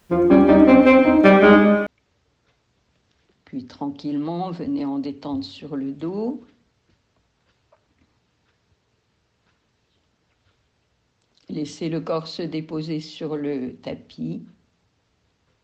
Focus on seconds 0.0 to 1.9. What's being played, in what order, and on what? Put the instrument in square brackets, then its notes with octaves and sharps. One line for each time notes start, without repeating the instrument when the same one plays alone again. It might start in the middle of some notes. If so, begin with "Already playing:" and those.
[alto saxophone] F3 [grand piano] F4
[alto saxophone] G3 [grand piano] C#4
[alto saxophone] G3 [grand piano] D#4
[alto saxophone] C4 [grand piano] C#4
[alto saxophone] C4
[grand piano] D#4
[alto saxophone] G3
[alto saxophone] G#3 [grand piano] D#4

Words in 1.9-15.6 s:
Puis tranquillement, venez en détendre sur le dos. Laissez le corps se déposer sur le tapis.